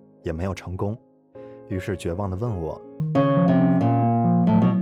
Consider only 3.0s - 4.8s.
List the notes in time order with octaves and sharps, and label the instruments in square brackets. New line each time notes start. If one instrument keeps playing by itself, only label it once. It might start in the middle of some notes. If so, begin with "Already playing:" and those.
Already playing: [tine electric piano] D#3
[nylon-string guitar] C#3 [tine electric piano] C#4
[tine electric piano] F3
[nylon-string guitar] C3
[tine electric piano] C#4
[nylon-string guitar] A#2 [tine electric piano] A#3
[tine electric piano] A#3
F3
[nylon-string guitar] A2 [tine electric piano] F#3
[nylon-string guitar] B2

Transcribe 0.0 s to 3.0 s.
也没有成功，于是绝望的问我